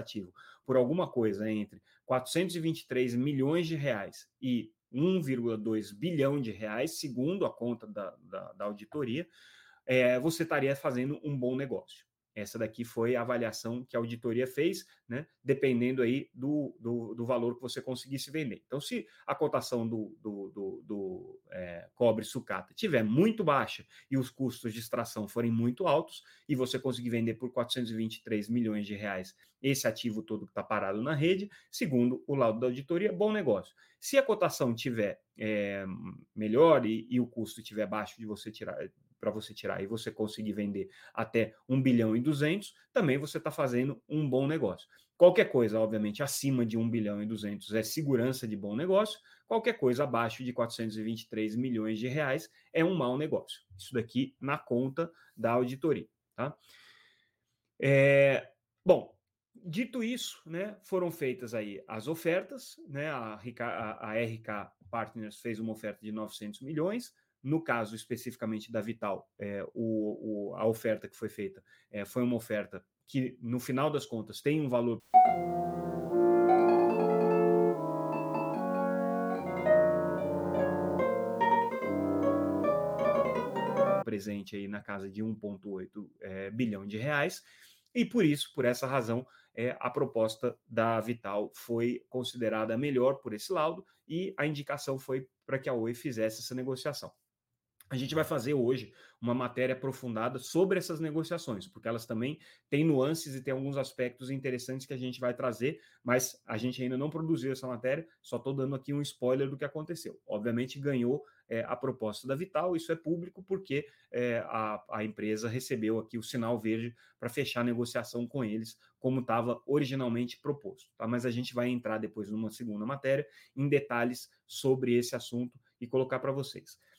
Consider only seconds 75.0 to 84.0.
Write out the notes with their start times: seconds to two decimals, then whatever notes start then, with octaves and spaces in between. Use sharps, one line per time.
75.14 F#5
75.25 E2 C3 F3 F5
76.07 A2 F3 A#3 D4 F4
76.49 F#5
76.58 G5
76.68 G#5
76.79 G#5
76.89 F3 A#3 C#4 F4 A4 A5
76.99 G#5
77.10 E5
77.20 G#5
77.31 A5
77.71 D#3 G#3 C#4 E4
78.12 A5
78.34 A5
78.54 F#3 A#3 C#4 F#4 G#5
78.74 G#5
79.30 F#5
79.35 F2 D3 F#3 B3 G5
79.46 F5
79.57 F5
79.66 D#5
80.17 F#2 D3 F3 G#3 D5
80.54 D5
80.59 C#5
80.99 A2 F#3 A#3 C5
81.41 A#4
81.51 A#4
81.61 B4
81.71 C5
81.81 G2 D#3 G3 B3 E4 C5
82.23 C#5
82.63 E2 C#3 E3 G#3 D5
82.99 C#5
83.05 D5
83.15 C#5
83.25 C5
83.35 B4
83.46 C#3 E3 G3 C4
83.56 A#4
83.66 B4
83.77 C#5
83.86 D5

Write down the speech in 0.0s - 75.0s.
ativo por alguma coisa entre 423 milhões de reais e 1,2 bilhão de reais, segundo a conta da, da, da auditoria, é, você estaria fazendo um bom negócio. Essa daqui foi a avaliação que a auditoria fez, né? Dependendo aí do, do, do valor que você conseguisse vender. Então, se a cotação do, do, do, do é, cobre sucata tiver muito baixa e os custos de extração forem muito altos, e você conseguir vender por 423 milhões de reais esse ativo todo que está parado na rede, segundo o laudo da auditoria, bom negócio. Se a cotação tiver é, melhor e, e o custo tiver baixo de você tirar para você tirar e você conseguir vender até 1 bilhão e 200, também você está fazendo um bom negócio. Qualquer coisa, obviamente, acima de 1 bilhão e 200 é segurança de bom negócio, qualquer coisa abaixo de 423 milhões de reais é um mau negócio. Isso daqui na conta da auditoria, tá? É, bom, dito isso, né, foram feitas aí as ofertas, né, a, a, a RK Partners fez uma oferta de 900 milhões, no caso especificamente da Vital, é, o, o, a oferta que foi feita é, foi uma oferta que, no final das contas, tem um valor